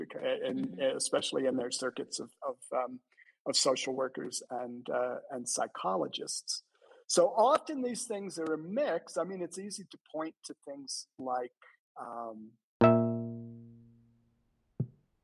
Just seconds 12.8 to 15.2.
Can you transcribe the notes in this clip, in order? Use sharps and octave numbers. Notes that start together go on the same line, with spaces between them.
A#2 E5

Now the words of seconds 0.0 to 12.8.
because, and especially in their circuits of of, um, of social workers and uh, and psychologists. So often these things are a mix. I mean, it's easy to point to things like um,